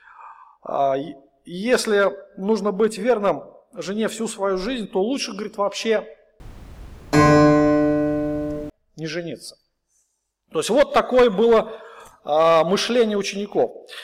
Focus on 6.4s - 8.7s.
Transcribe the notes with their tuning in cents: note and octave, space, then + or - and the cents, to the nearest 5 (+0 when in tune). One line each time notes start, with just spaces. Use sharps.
D3 +25